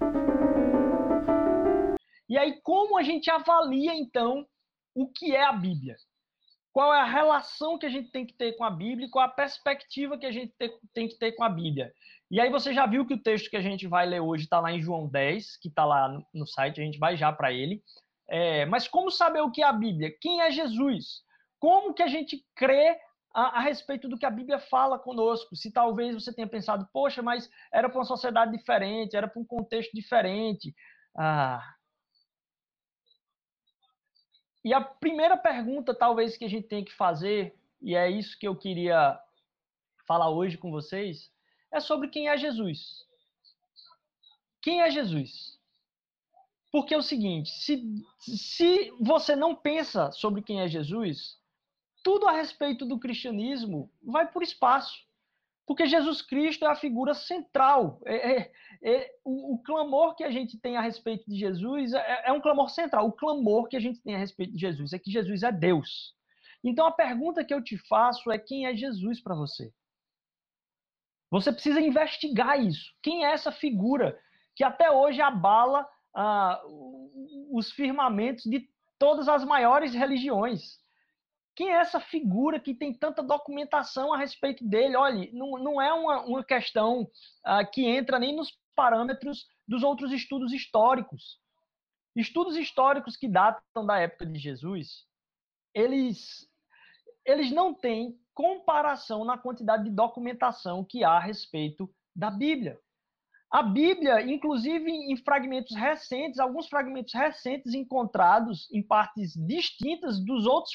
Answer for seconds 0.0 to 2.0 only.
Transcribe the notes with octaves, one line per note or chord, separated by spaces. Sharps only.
D4 E4
C#4 D#4
C4 D4
C#4 D#4
B3 C#4
C4 D4
D4 E4
D4 E4
D4 E4
E4 F#4
F4 G4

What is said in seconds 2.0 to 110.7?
E aí, como a gente avalia, então, o que é a Bíblia? Qual é a relação que a gente tem que ter com a Bíblia e qual a perspectiva que a gente tem que ter com a Bíblia? E aí você já viu que o texto que a gente vai ler hoje está lá em João 10, que está lá no site, a gente vai já para ele. É, mas como saber o que é a Bíblia? Quem é Jesus? Como que a gente crê a, a, respeito do que a Bíblia fala conosco? Se talvez você tenha pensado, poxa, mas era para uma sociedade diferente, era para um contexto diferente. Ah. E a primeira pergunta, talvez, que a gente tem que fazer, e é isso que eu queria falar hoje com vocês, é sobre quem é Jesus. Quem é Jesus? Porque é o seguinte: se, se você não pensa sobre quem é Jesus, tudo a respeito do cristianismo vai por espaço. Porque Jesus Cristo é a figura central. É, é, é o, o, clamor que a gente tem a respeito de Jesus é, é, um clamor central. O clamor que a gente tem a respeito de Jesus é que Jesus é Deus. Então a pergunta que eu te faço é: quem é Jesus para você? Você precisa investigar isso. Quem é essa figura que até hoje abala ah, os firmamentos de todas as maiores religiões? Quem é essa figura que tem tanta documentação a respeito dele? Olha, não, não é uma, uma questão uh, que entra nem nos parâmetros dos outros estudos históricos. Estudos históricos que datam da época de Jesus, eles, eles não têm comparação na quantidade de documentação que há a respeito da Bíblia. A Bíblia, inclusive em fragmentos recentes, alguns fragmentos recentes encontrados em partes distintas dos outros